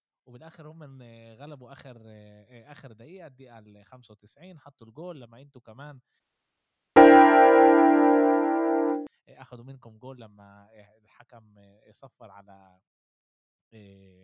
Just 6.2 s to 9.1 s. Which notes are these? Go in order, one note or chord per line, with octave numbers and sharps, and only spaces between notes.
D4 E4 A#4 C5 G5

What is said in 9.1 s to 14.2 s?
أخذوا منكم جول لما الحكم صفر على